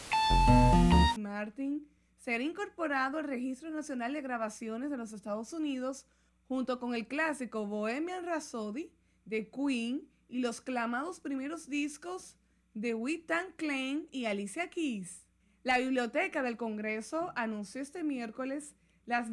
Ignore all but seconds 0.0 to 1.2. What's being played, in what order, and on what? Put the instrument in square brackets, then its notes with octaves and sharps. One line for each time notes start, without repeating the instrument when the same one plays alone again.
[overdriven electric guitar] A5
[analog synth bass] F1
[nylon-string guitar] B2
F3
[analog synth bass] D2 [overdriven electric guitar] A#5